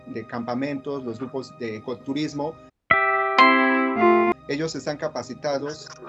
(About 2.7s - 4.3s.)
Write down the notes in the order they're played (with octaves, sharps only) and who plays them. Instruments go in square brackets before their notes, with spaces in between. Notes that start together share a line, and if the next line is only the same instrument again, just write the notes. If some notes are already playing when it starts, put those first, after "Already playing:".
[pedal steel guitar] G4 E5
[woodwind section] C4 E4 [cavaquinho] C6
[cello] A3 F4